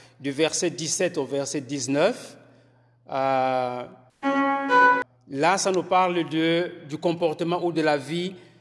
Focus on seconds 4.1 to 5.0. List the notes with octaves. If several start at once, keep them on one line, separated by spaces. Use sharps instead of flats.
C#4
B4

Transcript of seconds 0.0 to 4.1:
du verset 17 au verset 19, euh,